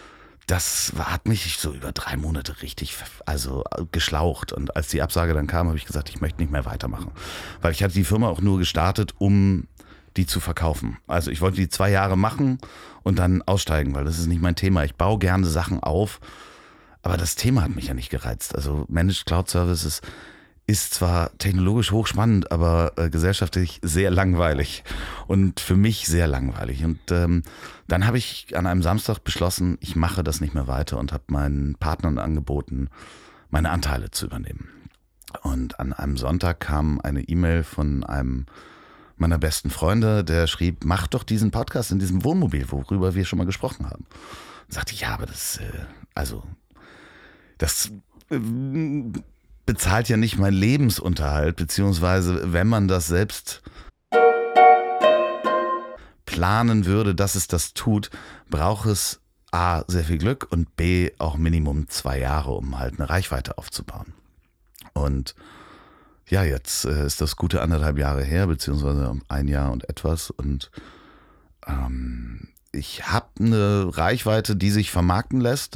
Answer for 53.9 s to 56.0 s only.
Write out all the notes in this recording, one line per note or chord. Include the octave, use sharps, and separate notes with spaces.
F#4 A#4 D#5 F#5
F#4 A#4 D#5 F#5
F4 C5 D#5
F4 C5 D#5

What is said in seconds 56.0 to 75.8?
planen würde, dass es das tut, braucht es A, sehr viel Glück und B, auch Minimum zwei Jahre, um halt eine Reichweite aufzubauen. Und ja, jetzt äh, ist das gute anderthalb Jahre her, beziehungsweise ein Jahr und etwas und ähm, ich habe eine Reichweite, die sich vermarkten lässt.